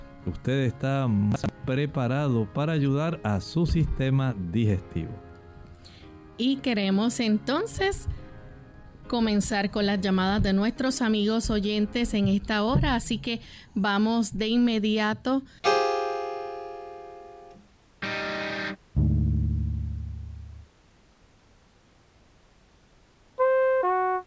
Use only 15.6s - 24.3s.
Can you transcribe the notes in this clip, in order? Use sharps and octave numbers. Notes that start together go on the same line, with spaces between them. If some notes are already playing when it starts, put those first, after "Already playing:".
F4 G4 G#4 C5
G3 D#4
D2 G#2
C5
F#4